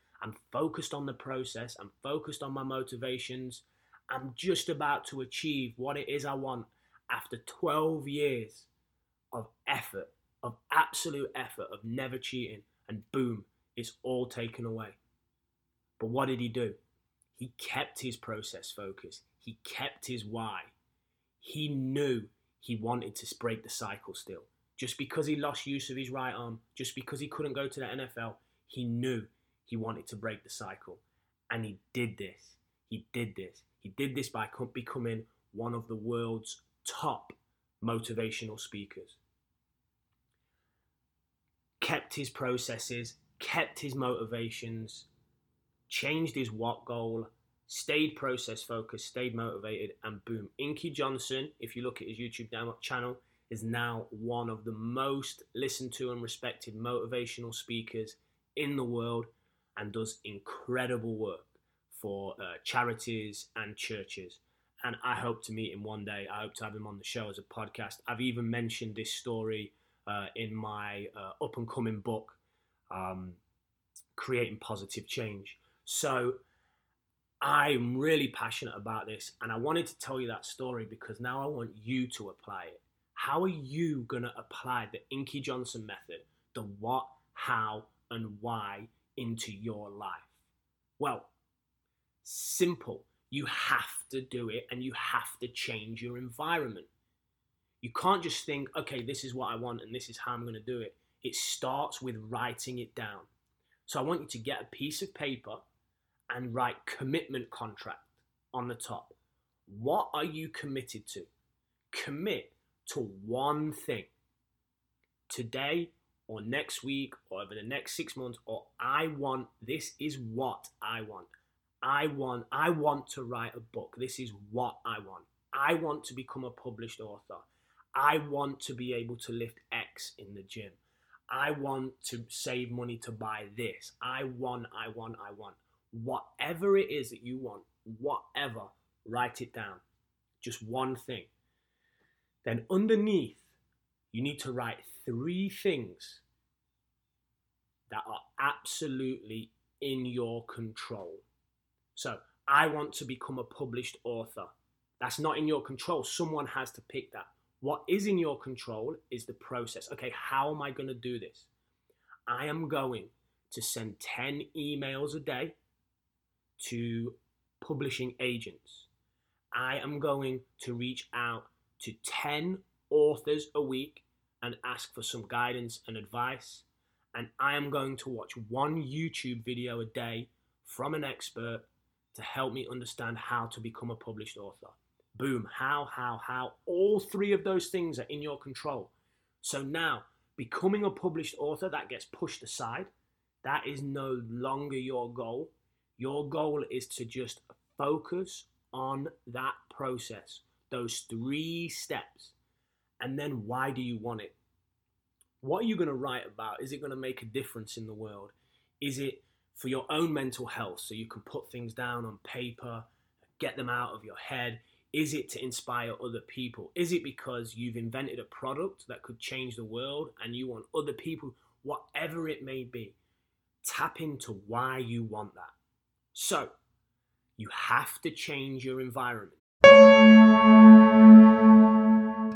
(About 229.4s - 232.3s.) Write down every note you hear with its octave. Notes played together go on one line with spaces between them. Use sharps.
A3 C#5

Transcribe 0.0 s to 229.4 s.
I'm focused on the process. I'm focused on my motivations. I'm just about to achieve what it is I want after 12 years of effort, of absolute effort, of never cheating. And boom, it's all taken away. But what did he do? He kept his process focus. He kept his why. He knew he wanted to break the cycle still. Just because he lost use of his right arm, just because he couldn't go to the NFL, he knew he wanted to break the cycle. And he did this. He did this. He did this by becoming one of the world's top motivational speakers. Kept his processes, kept his motivations, changed his what goal, stayed process focused, stayed motivated, and boom. Inky Johnson, if you look at his YouTube channel, is now one of the most listened to and respected motivational speakers in the world and does incredible work for uh, charities and churches. And I hope to meet him one day. I hope to have him on the show as a podcast. I've even mentioned this story uh, in my uh, up and coming book, um, Creating Positive Change. So I'm really passionate about this, and I wanted to tell you that story because now I want you to apply it. How are you going to apply the Inky Johnson method, the what, how, and why into your life? Well, simple. You have to do it and you have to change your environment. You can't just think, okay, this is what I want and this is how I'm going to do it. It starts with writing it down. So I want you to get a piece of paper and write commitment contract on the top. What are you committed to? Commit to one thing today or next week or over the next six months, or I want this is what I want. I want I want to write a book. This is what I want. I want to become a published author. I want to be able to lift X in the gym. I want to save money to buy this. I want, I want, I want. Whatever it is that you want, whatever, write it down. Just one thing. Then underneath, you need to write three things that are absolutely in your control. So, I want to become a published author. That's not in your control. Someone has to pick that. What is in your control is the process. Okay, how am I going to do this? I am going to send 10 emails a day to publishing agents. I am going to reach out to 10 authors a week and ask for some guidance and advice. And I am going to watch one YouTube video a day from an expert to help me understand how to become a published author. Boom, how, how, how. All three of those things are in your control. So now, becoming a published author, that gets pushed aside. That is no longer your goal. Your goal is to just focus on that process, those three steps. And then why do you want it? What are you going to write about? Is it going to make a difference in the world? Is it for your own mental health so you can put things down on paper, get them out of your head? Is it to inspire other people? Is it because you've invented a product that could change the world and you want other people, whatever it may be? Tap into why you want that. So, you have to change your environment.